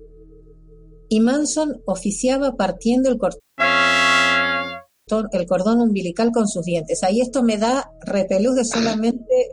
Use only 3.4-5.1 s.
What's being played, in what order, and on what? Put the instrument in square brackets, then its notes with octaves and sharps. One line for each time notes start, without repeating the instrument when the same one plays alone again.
[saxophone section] F2 C#5 F5 [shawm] C#4 [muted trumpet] E5